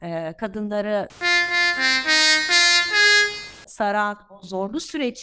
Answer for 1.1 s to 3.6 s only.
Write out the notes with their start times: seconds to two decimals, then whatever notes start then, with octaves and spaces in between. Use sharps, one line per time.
1.22 F4
1.50 F4
1.78 C4
2.07 D#4
2.50 F4
2.93 G#4